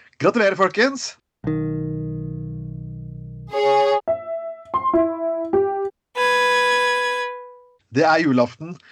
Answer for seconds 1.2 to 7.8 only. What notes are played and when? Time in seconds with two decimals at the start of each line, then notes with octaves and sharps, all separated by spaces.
1.44 B1 D#3
3.53 G#4 C#5
4.08 E5
4.74 C6
4.93 E4
5.53 G4
6.16 B4 G#6